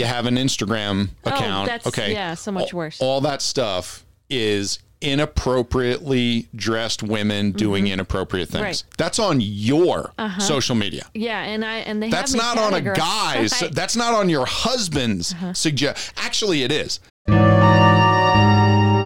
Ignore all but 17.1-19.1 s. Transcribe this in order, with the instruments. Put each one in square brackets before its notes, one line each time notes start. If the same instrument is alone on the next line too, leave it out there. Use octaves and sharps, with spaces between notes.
[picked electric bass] G#2 E3 [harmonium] F#3 D5
[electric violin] A#5
[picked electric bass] G#2 [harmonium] G3